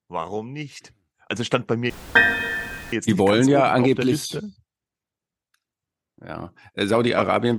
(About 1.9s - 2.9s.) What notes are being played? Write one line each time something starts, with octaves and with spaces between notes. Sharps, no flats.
G6 A6 A#6 D#7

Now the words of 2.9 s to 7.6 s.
jetzt. Die wollen ja angeblich. Ja, äh, Saudi-Arabien